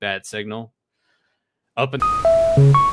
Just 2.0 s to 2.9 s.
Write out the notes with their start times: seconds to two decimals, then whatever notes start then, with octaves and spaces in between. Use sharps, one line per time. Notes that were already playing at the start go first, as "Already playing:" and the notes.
2.02 D#6
2.25 E5
2.57 C#3
2.74 C#6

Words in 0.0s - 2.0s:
bad signal. up in